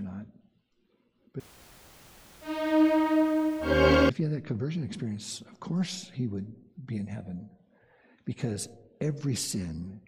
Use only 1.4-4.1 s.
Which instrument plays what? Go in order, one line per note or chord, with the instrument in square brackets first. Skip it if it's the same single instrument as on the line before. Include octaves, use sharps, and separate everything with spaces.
[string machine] D#4
D#2 C#4 C5 C#6 F6 G6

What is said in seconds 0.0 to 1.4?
not. But